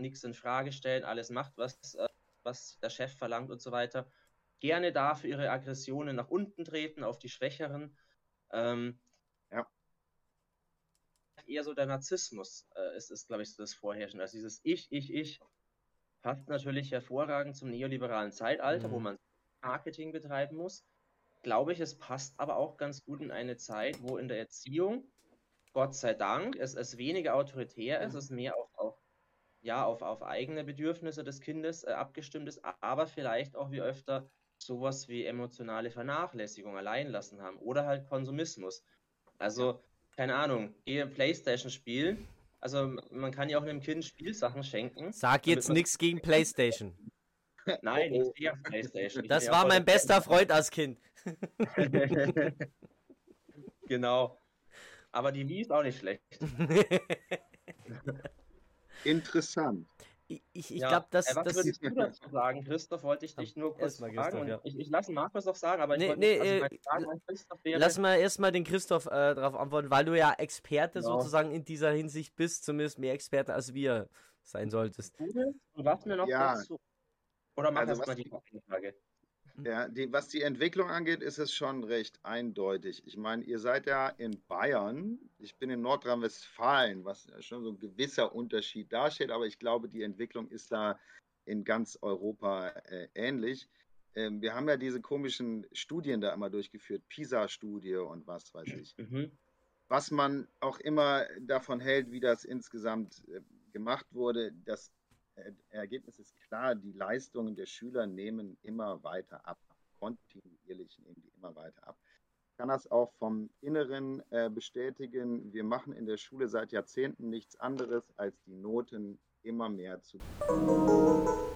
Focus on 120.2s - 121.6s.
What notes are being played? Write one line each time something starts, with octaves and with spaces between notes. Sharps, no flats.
D5
G2 D3 F#3 A#3 D#4 B4 C#5
A#4 C5
G#4 A#4
A4 B4
A4 B4